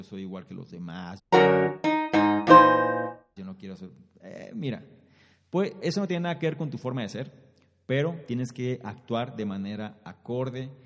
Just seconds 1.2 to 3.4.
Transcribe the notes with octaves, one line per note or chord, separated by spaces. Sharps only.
F#2 D3 F#4 A#4 C#5 A#5
D#4
G#2 D#4
A#2 E3 D#4 C5